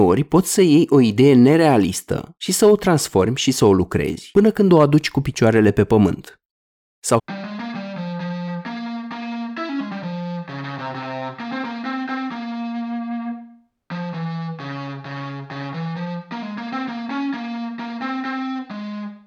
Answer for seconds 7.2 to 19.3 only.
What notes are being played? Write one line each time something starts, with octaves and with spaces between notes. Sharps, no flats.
G3
G#3
A#3
G3
F3
F3
A#3
A#3
E4
C#4
G#3
G3
F3
C#3
C#3
C3
C3
A#3
C4
A#3
C4
C4
A#3
F3
E3
C#3
C#3
C#3
E3
F3
A#3
G#3
A#3
C4
A#3
C#4
A#3
A#3
C4
C4
G#3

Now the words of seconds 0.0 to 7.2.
ori poți să iei o idee nerealistă și să o transformi și să o lucrezi, până când o aduci cu picioarele pe pământ. Sau